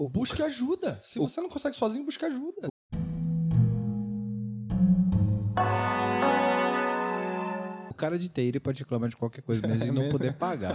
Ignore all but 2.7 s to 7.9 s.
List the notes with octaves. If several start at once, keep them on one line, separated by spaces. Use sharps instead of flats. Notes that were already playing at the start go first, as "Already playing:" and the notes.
E3 B3
A#2 G#3
F3 F#3
G#2
F#3 G#3 B3 F#4 A5
C#4